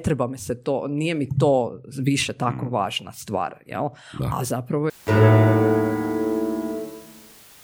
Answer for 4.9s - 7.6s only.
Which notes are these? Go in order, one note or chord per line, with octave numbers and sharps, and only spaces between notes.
D#2 A2 F#3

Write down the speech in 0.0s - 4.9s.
treba me se to, nije mi to više tako mm. važna stvar, jel? A zapravo